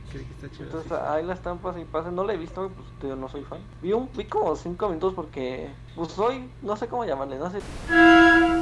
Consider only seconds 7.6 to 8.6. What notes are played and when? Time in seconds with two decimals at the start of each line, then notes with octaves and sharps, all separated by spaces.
7.90 E4 F5 G#6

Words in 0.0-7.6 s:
que, está Entonces ahí la están y pasan. No la he visto, pues tío, no soy fan. Vi, un, vi como 5 minutos porque, pues soy, no sé cómo llamarle, no sé